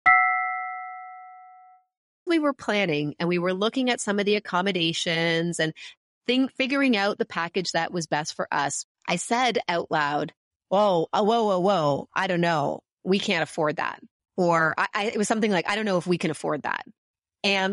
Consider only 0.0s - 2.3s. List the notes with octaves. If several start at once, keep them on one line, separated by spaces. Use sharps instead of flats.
F#5 E6 B6 C7